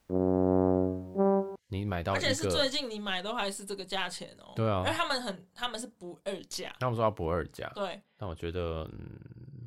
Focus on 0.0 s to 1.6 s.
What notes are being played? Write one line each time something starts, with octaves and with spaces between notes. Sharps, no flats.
F#2
G3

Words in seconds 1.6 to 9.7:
你买到，而且是最近你买都还是这个价钱哦、喔。对啊，因为他们很，他们是不二价。他们说要不二价。对。但我觉得，嗯。